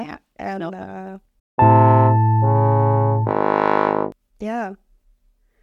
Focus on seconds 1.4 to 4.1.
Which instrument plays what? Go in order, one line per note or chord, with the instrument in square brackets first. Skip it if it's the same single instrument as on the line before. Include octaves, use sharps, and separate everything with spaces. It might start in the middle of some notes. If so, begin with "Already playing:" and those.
[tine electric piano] A2 A5 [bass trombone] C3
[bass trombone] C#3
G#1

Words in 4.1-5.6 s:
ja,